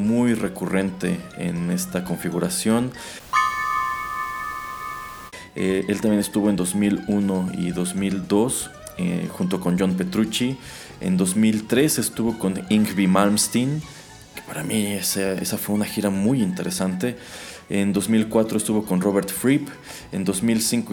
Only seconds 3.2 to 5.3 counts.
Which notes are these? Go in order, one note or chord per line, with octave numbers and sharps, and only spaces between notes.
C6 D6 D#6 A6 C#7